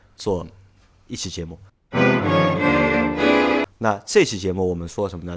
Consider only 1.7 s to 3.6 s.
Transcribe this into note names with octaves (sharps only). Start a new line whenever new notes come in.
E2 C3 F3 G#3 B4
G2 D3 D#3 F3 C#4 C#5
D#2 D3 F3 A#3 D4 C5
C4 D4 E4 F4 G#4 B4